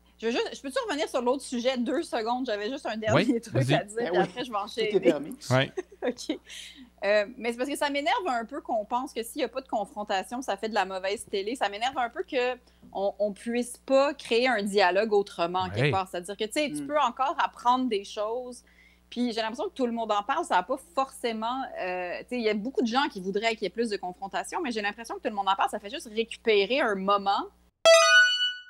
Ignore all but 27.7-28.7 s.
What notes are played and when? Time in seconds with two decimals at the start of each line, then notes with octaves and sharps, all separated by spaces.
27.85 E5
27.94 D#6
28.02 F#6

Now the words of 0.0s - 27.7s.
je, veux juste, je peux-tu revenir sur l'autre sujet deux secondes? J'avais juste un dernier truc à dire, ben après je vais enchaîner. permis. Oui. OK. Euh, mais c'est parce que ça m'énerve un peu qu'on pense que s'il n'y a pas de confrontation, ça fait de la mauvaise télé. Ça m'énerve un peu qu'on ne puisse pas créer un dialogue autrement, quelque part. C'est-à-dire que, tu sais, tu mm. peux encore apprendre des choses puis j'ai l'impression que tout le monde en parle, ça n'a pas forcément. Euh, il y a beaucoup de gens qui voudraient qu'il y ait plus de confrontation, mais j'ai l'impression que tout le monde en parle, ça fait juste récupérer un moment,